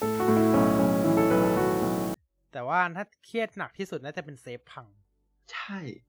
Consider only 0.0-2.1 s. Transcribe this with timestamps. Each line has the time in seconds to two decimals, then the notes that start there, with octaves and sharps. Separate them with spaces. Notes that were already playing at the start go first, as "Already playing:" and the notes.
0.02 A2 A4
0.20 F#4
0.28 A2
0.37 E4
0.54 B1 C#4
0.78 B1 C#4
1.04 E3 E4
1.17 A4
1.30 B1 B4
1.44 A4
1.57 B1 F#4
1.82 B1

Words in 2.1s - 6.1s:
แต่ว่าถ้าเครียดหนักที่สุดน่าจะเป็น save พัง ใช่